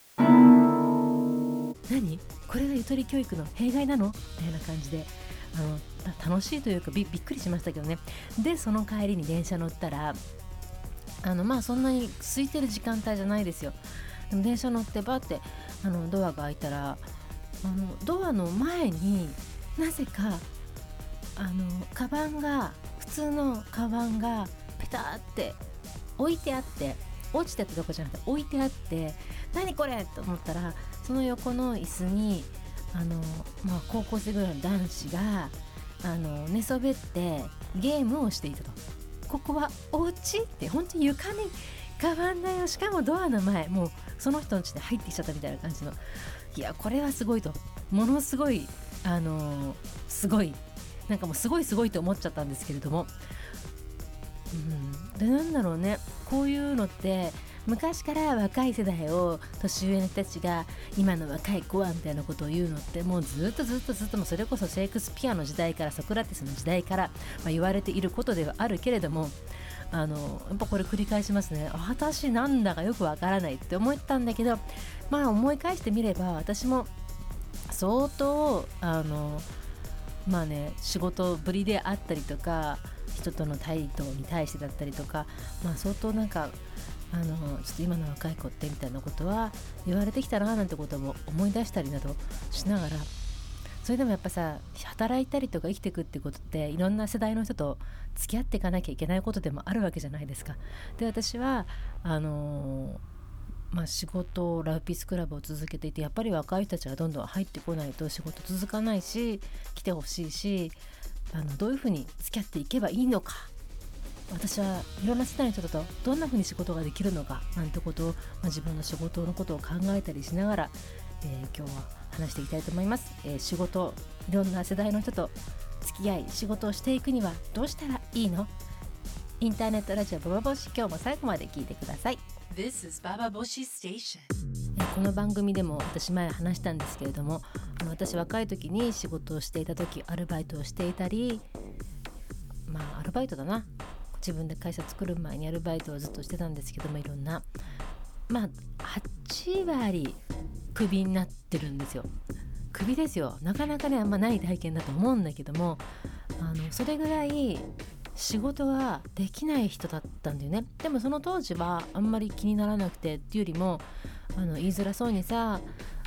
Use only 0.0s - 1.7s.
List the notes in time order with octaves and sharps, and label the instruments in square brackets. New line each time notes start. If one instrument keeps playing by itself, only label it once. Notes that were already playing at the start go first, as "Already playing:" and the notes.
[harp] D3 D#3 B3 E4 E5 A5